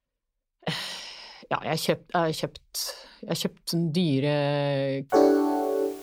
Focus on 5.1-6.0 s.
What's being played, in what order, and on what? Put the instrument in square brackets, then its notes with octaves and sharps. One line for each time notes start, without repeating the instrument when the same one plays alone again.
[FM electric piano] D4 E4 G4 A4 C#5 F#5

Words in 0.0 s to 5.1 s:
ja, jeg har kjøpt, jeg kjøpt, jeg kjøpt sånn dyre